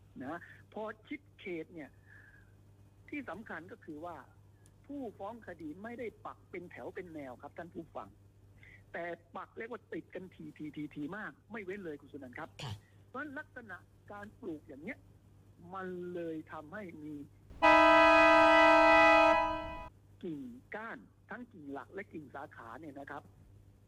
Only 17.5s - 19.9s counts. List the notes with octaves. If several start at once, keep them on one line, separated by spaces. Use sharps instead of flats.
D#4 E5 G#5 B5